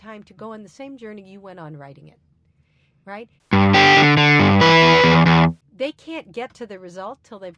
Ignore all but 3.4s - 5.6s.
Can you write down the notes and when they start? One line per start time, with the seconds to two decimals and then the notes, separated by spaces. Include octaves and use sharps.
3.53 G2
3.74 D3 G4
3.96 D3
4.17 D3
4.39 G2
4.61 E3 B4
4.82 E2
5.04 E2
5.26 E2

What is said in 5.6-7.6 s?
They can't get to the result till they've